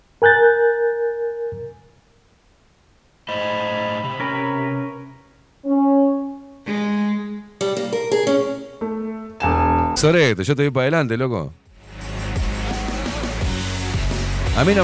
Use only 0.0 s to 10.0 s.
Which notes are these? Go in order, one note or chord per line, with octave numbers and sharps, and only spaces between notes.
A#4 G#5 F#6 G6 A6
A2 C5 D#5 B5
C3
C#4 A#4 B4
C#4
G#3
G3
A#3
A#4
G#4
C#4
A3
E1 G#5 E7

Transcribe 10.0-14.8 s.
sorete, yo te voy para adelante, loco. A mí no